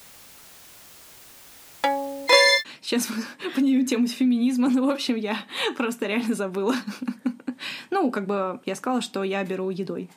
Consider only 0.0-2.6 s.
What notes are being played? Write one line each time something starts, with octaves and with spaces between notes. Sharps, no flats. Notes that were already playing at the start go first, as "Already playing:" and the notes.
C#4
B4 C#5 A6 C7